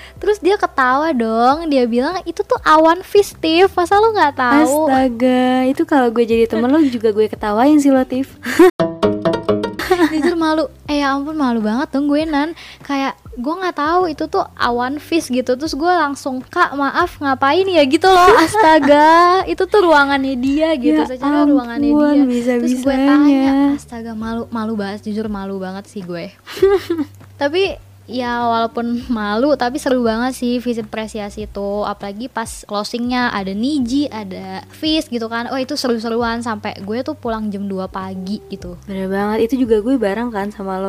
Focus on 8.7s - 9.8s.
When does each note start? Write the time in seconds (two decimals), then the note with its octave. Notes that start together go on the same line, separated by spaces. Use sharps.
8.80 E3
9.03 G#2 A#4
9.26 E3
9.34 A#4
9.49 G#2
9.64 A#4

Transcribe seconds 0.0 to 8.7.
Terus dia ketawa dong dia bilang itu tuh awan festive masa lu nggak tahu? Astaga, itu kalau gue jadi temen lo juga gue ketawain sih Latif.